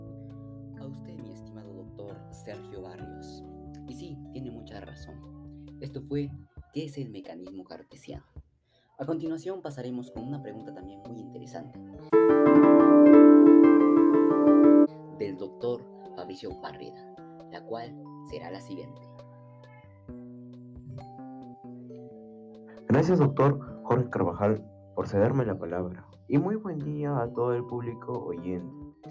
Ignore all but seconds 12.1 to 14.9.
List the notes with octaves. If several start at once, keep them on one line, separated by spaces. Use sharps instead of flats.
E4 A4
D4 G4
C4 E4
D4
C4 E4
D4 G4
C5
E4 A4
E4 A4
G4 C5
G4 C5
E4 A4
E4 A4
D4 G4
D4 G4
E4 A4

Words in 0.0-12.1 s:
A usted, mi estimado doctor Sergio Barrios. Y sí, tiene mucha razón. Esto fue, ¿qué es el mecanismo cartesiano? A continuación pasaremos con una pregunta también muy interesante